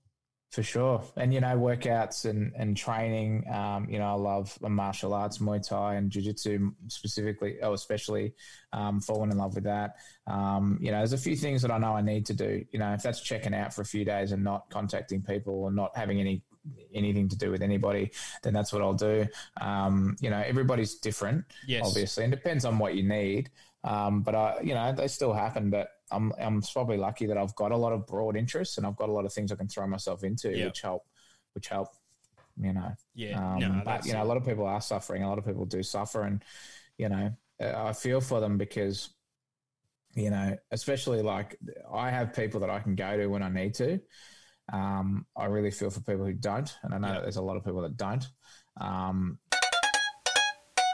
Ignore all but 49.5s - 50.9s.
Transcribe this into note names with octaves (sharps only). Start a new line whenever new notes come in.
F#5
F#5
F5
G#5
G#5
F#5
G#5
F#5